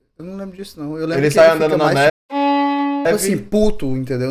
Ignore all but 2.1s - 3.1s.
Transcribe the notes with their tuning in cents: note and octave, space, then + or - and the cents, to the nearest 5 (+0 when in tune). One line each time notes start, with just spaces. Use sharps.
C#4 +35